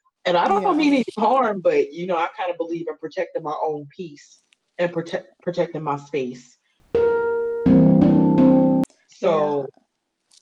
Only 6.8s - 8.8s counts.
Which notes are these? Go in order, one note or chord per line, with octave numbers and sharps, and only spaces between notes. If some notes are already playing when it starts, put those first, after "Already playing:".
A#4
E3 G3 A#3 C4
D4
C4